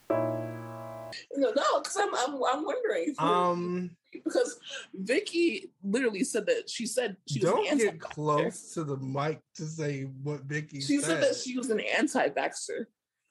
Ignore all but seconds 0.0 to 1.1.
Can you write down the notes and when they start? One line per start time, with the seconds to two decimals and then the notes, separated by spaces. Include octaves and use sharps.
0.10 A#2 D#4 E4 C#5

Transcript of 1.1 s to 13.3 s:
No, no, because I'm, I'm I'm wondering. Um, because Vicky literally said that she said she was don't an get close to the mic to say what Vicky She said. said that she was an anti-vaxxer.